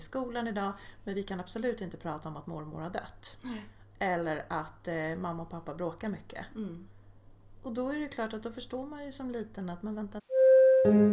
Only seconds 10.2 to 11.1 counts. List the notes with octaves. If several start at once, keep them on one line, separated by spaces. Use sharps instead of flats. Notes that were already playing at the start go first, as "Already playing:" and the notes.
C5
G#3